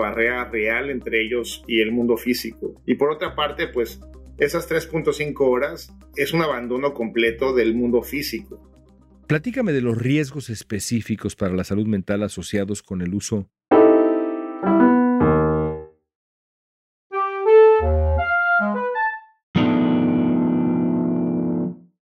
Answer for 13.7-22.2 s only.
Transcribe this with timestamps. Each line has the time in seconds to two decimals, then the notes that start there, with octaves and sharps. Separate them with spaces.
13.71 C4 D#4 E4 G4 A4
14.63 G3 E4
14.80 B3
15.20 D#2
17.13 G4
17.46 A4
17.81 D#2
18.18 F5
18.60 G#3
18.75 B4
18.95 A5
19.56 F3 A3 B3 D4 D#4